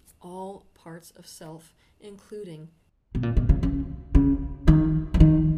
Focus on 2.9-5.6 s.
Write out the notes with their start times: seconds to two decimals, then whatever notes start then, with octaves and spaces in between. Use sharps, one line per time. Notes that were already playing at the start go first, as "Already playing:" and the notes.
3.15 B2
3.23 A#2
3.37 B2
3.49 C#3
3.63 C#3
4.15 C#3
4.68 D#3
5.14 E3
5.20 D#3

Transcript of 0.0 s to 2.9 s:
all parts of self, including